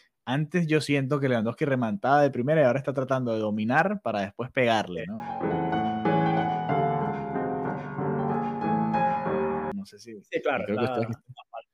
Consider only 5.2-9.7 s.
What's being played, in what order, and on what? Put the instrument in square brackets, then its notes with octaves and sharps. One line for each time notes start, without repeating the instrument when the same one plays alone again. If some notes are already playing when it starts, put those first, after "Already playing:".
Already playing: [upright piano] F#1 G#5
G5
F2 C#3 E3 G#3
F#5
A2 F#5
E3 G#3 C#4 G#5
G5
E1 F#5
D#2 D3 F5
C#2
B2 G#3 C4 D#4
G1
F#2 D3 G3 A#3
G5
A#1 G#5
A2 E3 A3 G#5
F1 G#5
D#2 D#3 G3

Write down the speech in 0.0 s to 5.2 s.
antes yo siento que Lewandowski remantaba de primera y ahora está tratando de dominar para después pegarle, ¿no?